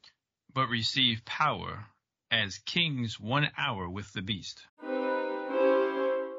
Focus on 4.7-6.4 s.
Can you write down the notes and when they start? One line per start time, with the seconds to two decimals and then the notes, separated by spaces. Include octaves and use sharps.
4.83 C4 D#4 G4 B4
5.48 C#4 E4 G4 C5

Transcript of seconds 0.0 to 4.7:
But receive power as kings one hour with the beast.